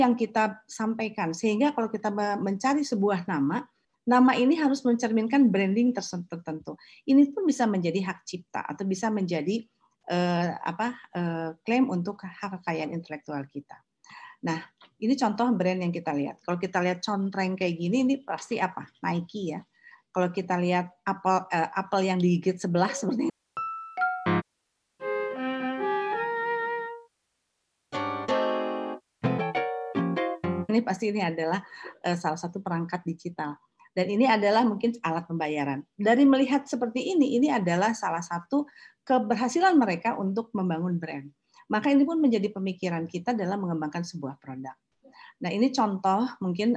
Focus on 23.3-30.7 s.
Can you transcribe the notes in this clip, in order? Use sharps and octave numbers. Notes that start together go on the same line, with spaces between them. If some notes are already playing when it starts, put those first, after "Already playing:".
E6
F#5 F6
G#2 F3
G#4 C5
C4 G5
G4 G#5
A#4
G#2 G3 C#4 D4 D5 F#5
A3 C4 D#4 F#4 G#4 D5
C3 F3 G#3 A3 B3 C4
E3 A4 C#5 G5
A#4 C#5 D5 F#5
F3 G#3 A#3 C#4 G4
E4 F#4 C5 D#5 F5
F#2 F3 G3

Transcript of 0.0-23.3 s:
yang kita sampaikan. Sehingga kalau kita mencari sebuah nama, nama ini harus mencerminkan branding tertentu. Ini pun bisa menjadi hak cipta atau bisa menjadi uh, apa uh, klaim untuk hak kekayaan intelektual kita. Nah, ini contoh brand yang kita lihat. Kalau kita lihat contreng kayak gini, ini pasti apa? Nike ya. Kalau kita lihat apel uh, apel yang digigit sebelah seperti